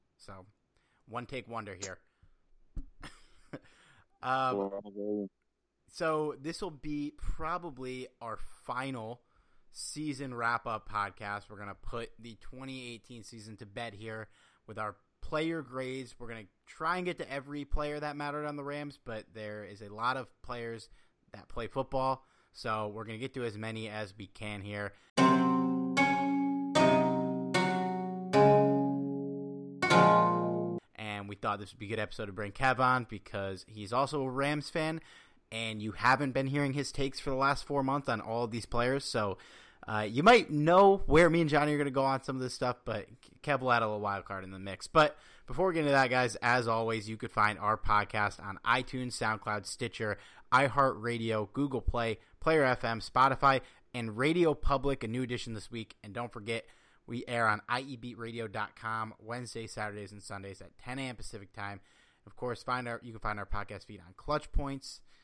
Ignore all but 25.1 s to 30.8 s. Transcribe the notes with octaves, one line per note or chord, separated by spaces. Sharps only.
C3 F#3 C4 C5
C#4 C#5
C3 F#3 D#4 D#5
F#3 F#4
C#3 G#3
F#4
A#2 F3 G#3 F4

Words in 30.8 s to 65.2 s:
And we thought this would be a good episode to bring Kev on because he's also a Rams fan. And you haven't been hearing his takes for the last four months on all of these players. So uh, you might know where me and Johnny are going to go on some of this stuff, but Kev will add a little wild card in the mix. But before we get into that, guys, as always, you could find our podcast on iTunes, SoundCloud, Stitcher, iHeartRadio, Google Play, Player FM, Spotify, and Radio Public, a new edition this week. And don't forget, we air on IEBeatRadio.com Wednesdays, Saturdays, and Sundays at 10 a.m. Pacific time. Of course, find our you can find our podcast feed on Clutch Points,